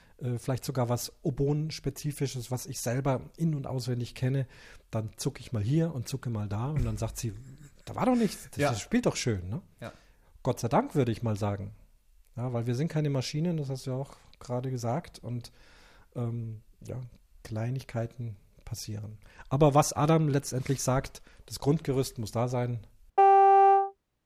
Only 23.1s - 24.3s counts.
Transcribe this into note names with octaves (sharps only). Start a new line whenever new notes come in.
G4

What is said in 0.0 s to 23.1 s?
äh, vielleicht sogar was Oboen-spezifisches, was ich selber in- und auswendig kenne, dann zucke ich mal hier und zucke mal da und dann sagt sie, da war doch nichts, das, Ja. das spielt doch schön. Ne? Ja. Gott sei Dank, würde ich mal sagen. Ja, weil wir sind keine Maschinen, das hast du ja auch gerade gesagt. Und ähm, ja, Kleinigkeiten passieren. Aber was Adam letztendlich sagt, das Grundgerüst muss da sein,